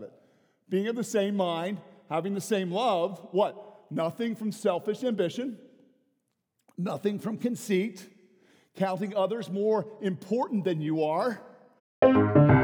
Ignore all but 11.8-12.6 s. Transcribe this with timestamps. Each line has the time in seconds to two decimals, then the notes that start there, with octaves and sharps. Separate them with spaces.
12.02 C4
12.15 G#2
12.35 D3
12.49 C2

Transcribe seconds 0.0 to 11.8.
it. Being of the same mind, having the same love, what? Nothing from selfish ambition, nothing from conceit, counting others more important than you are,